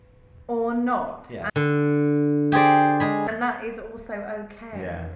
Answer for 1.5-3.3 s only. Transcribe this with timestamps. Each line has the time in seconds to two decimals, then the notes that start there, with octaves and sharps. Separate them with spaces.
1.56 D3
2.52 G4 G#4 C5 D5
3.00 G#3 G#4 B5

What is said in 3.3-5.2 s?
and that is also okay. Yeah.